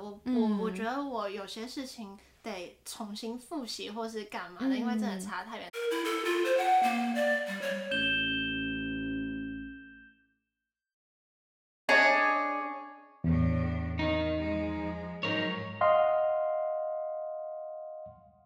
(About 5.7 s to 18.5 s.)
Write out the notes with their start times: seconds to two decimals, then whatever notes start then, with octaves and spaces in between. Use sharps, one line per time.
5.74 A#4
5.91 E4
6.05 A4
6.25 F4
6.45 C5
6.57 F#5
6.83 A#3
7.15 D5
7.47 G3
7.62 C#5
7.91 A1 G6 E7 G7
11.89 D4 G#4 C#5 D#5
13.24 E2 A2 D4
13.99 D#3 D#4
14.38 F3 G#3
15.23 G#2 F#3 D#4 A#4 C#5
15.81 D#5 F5 F#5 C6